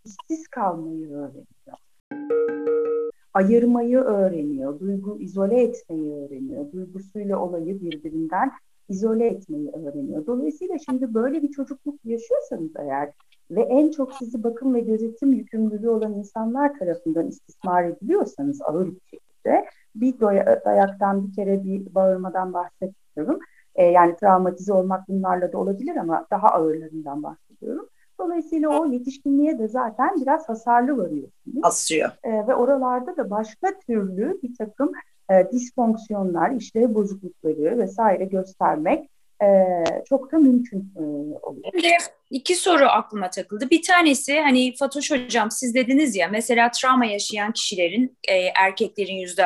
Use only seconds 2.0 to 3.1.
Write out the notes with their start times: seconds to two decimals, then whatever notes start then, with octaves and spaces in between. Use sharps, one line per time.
2.11 D4
2.30 A#4
2.49 D4
2.67 A#4
2.85 A#4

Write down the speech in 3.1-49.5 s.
Ayırmayı öğreniyor. Duygu izole etmeyi öğreniyor. Duygusuyla olayı birbirinden izole etmeyi öğreniyor. Dolayısıyla şimdi böyle bir çocukluk yaşıyorsanız eğer ve en çok sizi bakım ve gözetim yükümlülüğü olan insanlar tarafından istismar ediliyorsanız ağır bir şekilde bir dayaktan bir kere bir bağırmadan bahsediyorum. E, yani travmatize olmak bunlarla da olabilir ama daha ağırlarından bahsediyorum. Dolayısıyla o yetişkinliğe de zaten biraz hasarlı varıyorsunuz. Asıyor. E, ve oralarda da başka türlü bir takım e, disfonksiyonlar, işlev bozuklukları vesaire göstermek e, çok da mümkün e, oluyor. Şimdi iki soru aklıma takıldı. Bir tanesi hani Fatoş Hocam siz dediniz ya mesela travma yaşayan kişilerin e, erkeklerin yüzde